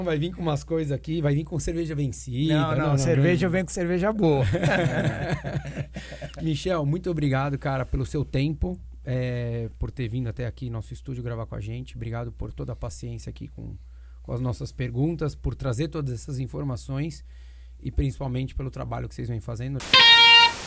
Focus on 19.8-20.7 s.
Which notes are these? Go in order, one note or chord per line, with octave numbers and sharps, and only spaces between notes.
C5
A#4